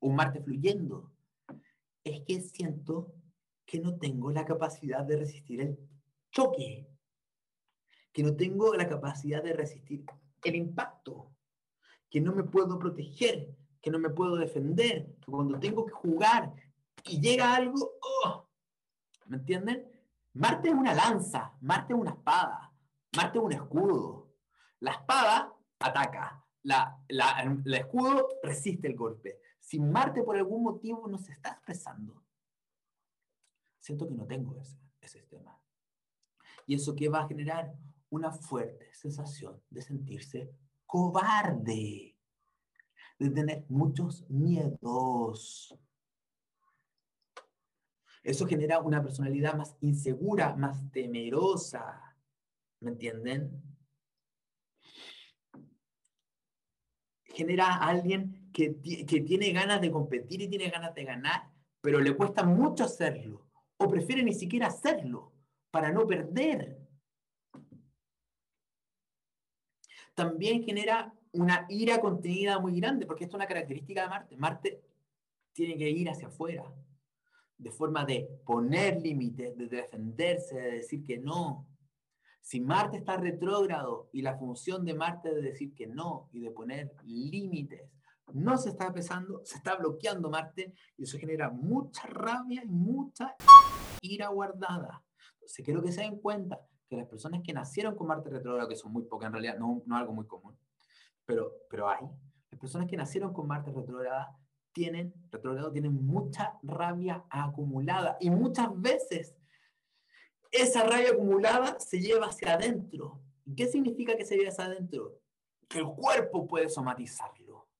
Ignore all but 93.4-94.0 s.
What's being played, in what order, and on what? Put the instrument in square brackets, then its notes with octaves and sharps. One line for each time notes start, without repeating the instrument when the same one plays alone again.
[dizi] C#6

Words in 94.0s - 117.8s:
ira guardada. Entonces quiero que se den cuenta que las personas que nacieron con Marte retrógrado, que son muy pocas en realidad, no, no algo muy común, pero, pero hay, las personas que nacieron con Marte retrógrado tienen, retrógrado tienen mucha rabia acumulada y muchas veces esa rabia acumulada se lleva hacia adentro. ¿Qué significa que se lleva hacia adentro? Que el cuerpo puede somatizarlo.